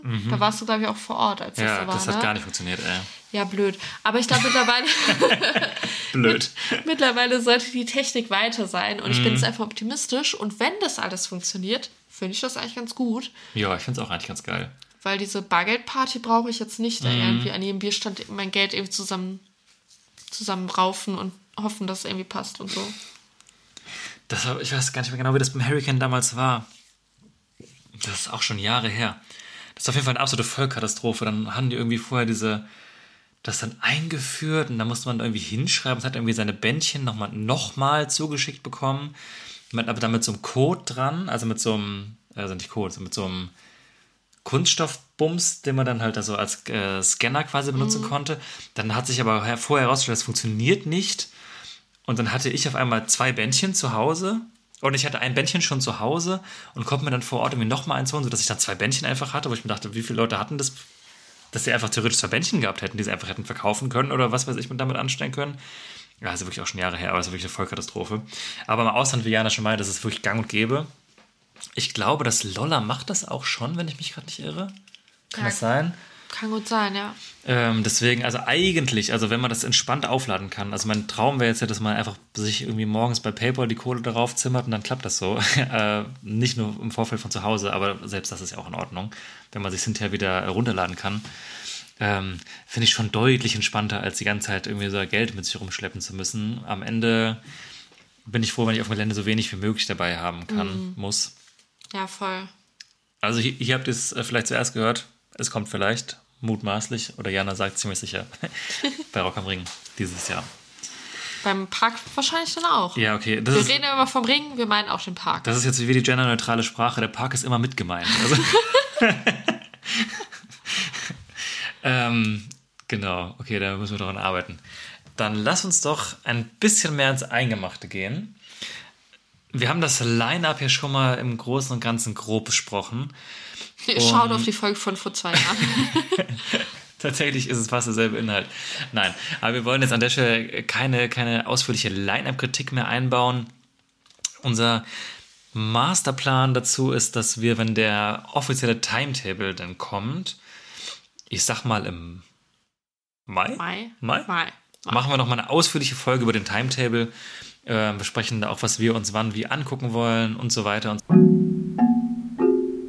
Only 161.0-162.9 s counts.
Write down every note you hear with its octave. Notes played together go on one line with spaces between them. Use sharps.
E3 F#3 G3 A#3 C4 F#4
A#3 B3 F#5
C4 F4 F#4 G#4